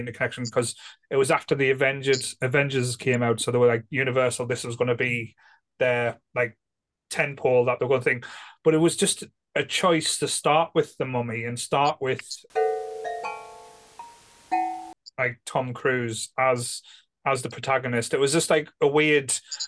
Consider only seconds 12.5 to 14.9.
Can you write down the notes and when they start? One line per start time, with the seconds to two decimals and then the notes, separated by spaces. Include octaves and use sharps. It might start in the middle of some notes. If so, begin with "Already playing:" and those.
12.55 A4 A#4 C5 E5 F#5
13.04 D5 E5 F5
13.23 B4 G#5 A5 C#6
13.99 A#5
14.52 E4 F#5 G5 A5